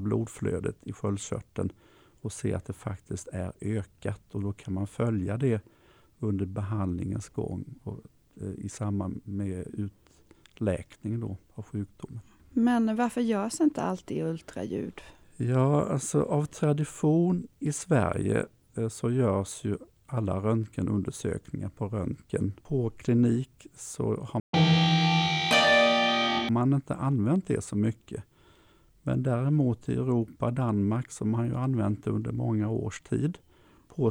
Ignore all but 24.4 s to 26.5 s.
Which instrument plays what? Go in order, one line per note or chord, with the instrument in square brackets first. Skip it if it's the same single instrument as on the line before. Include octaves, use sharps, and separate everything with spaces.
[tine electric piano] D#3 E3 [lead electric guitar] F4 G4
[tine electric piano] A#3 [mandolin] D5 D#5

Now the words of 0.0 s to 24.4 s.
blodflödet i sköldkörteln och se att det faktiskt är ökat och då kan man följa det under behandlingens gång och, eh, i samband med utläkning då av sjukdomen. Men varför görs inte alltid ultraljud? Ja, alltså av tradition i Sverige Eh, så görs ju alla röntgenundersökningar på röntgen. På klinik så har